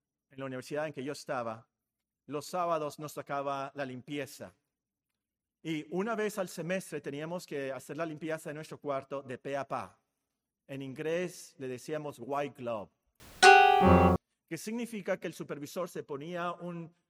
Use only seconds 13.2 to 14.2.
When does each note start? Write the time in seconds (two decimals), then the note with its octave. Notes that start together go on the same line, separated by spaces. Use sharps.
13.43 G4 G#4 F#5
13.81 F2 F#3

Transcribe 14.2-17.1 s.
que significa que el supervisor se ponía un